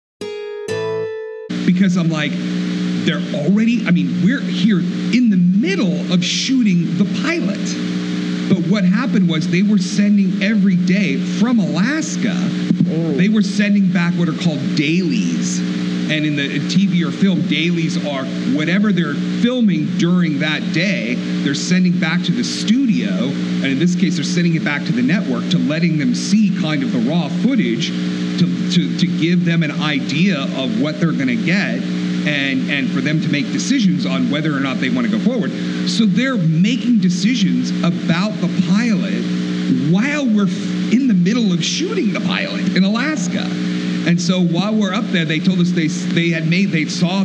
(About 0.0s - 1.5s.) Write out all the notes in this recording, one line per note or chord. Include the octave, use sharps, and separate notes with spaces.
G#4 A#4
A2 E3 A4 B4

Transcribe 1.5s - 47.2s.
because i'm like they're already i mean we're here in the middle of shooting the pilot but what happened was they were sending every day from Alaska, they were sending back what are called dailies. And in the TV or film, dailies are whatever they're filming during that day, they're sending back to the studio. And in this case, they're sending it back to the network to letting them see kind of the raw footage to, to, to give them an idea of what they're going to get and and for them to make decisions on whether or not they want to go forward. So they're making decisions about the pilot while we're in the middle of shooting the pilot in Alaska. And so while we're up there, they told us they they had made they saw